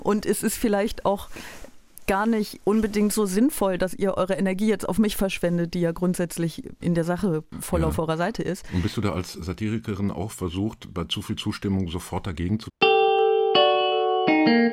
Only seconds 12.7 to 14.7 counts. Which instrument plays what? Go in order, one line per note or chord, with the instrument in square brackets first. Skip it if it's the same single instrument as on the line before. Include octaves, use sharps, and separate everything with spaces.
[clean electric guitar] G4 [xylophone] A4
[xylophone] A4
[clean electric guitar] F#4 [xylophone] D5
[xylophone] A4
[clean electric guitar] D#4 [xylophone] G5
[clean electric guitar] A#3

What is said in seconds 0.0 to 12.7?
Und es ist vielleicht auch gar nicht unbedingt so sinnvoll, dass ihr eure Energie jetzt auf mich verschwendet, die ja grundsätzlich in der Sache voll ja. auf eurer Seite ist. Und bist du da als Satirikerin auch versucht, bei zu viel Zustimmung sofort dagegen zu